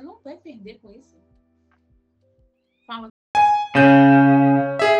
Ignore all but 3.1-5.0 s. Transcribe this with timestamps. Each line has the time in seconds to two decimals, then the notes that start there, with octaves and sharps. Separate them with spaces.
3.35 G#5
3.75 C#3 C#4 G6
4.79 G#4 E5